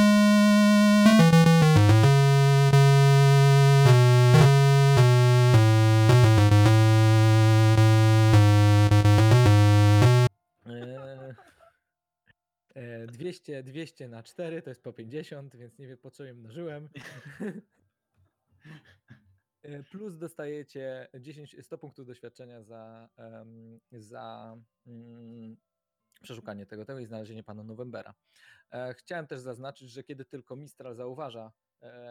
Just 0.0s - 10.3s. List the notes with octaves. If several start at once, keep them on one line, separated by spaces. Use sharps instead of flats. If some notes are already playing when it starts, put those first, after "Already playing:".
Already playing: G#3
A3
E3
E3
E3
D#3
G#2
A2
C#3
C#3
B2
D#3
C#3
B2
A2
B2
A2
G#2
G#2
A2
A2
G#2
G#2
G#2
A2
B2
G#2
B2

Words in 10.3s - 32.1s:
e, E, 200, 200 na 4 to jest po 50, więc nie wiem po co je mnożyłem. E, Plus dostajecie 10, 100 punktów doświadczenia za, em, za mm, przeszukanie tego, tego i znalezienie pana Novembera. E, Chciałem też zaznaczyć, że kiedy tylko Mistral zauważa e,